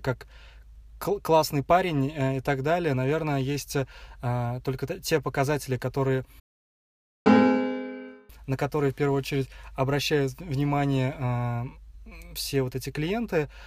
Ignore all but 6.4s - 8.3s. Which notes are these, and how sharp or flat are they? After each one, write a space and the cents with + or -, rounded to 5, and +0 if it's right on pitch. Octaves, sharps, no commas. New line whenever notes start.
G#3 +0 C4 -35 A4 +45